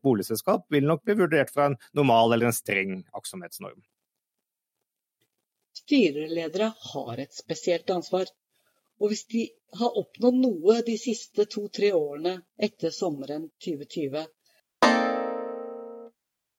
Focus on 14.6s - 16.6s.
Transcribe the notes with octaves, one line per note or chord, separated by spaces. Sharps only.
A#3 C4 D#4 A4 D5